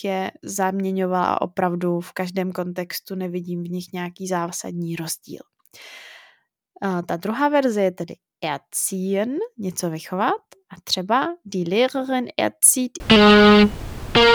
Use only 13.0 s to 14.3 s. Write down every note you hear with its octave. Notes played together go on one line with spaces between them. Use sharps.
A3
G#3
A#3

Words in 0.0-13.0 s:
je zaměňovala opravdu v každém kontextu nevidím v nich nějaký zásadní rozdíl. Uh, ta druhá verze je tedy erziehen, něco vychovat. A třeba die Lehrerin erzieht